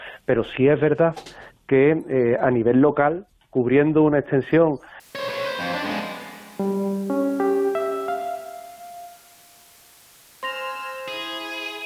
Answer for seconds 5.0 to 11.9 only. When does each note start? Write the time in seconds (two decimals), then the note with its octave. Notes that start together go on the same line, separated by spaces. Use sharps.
5.15 C5 C#5
5.29 B4 C#5
5.45 C5
5.59 F2
5.73 D4
5.85 G#3 B3
6.59 G3
7.10 C#4
7.40 G4
7.75 E5
8.08 F5
10.43 C5 G#5 C6 E6 F6 A#6 F7
11.08 E4 G#4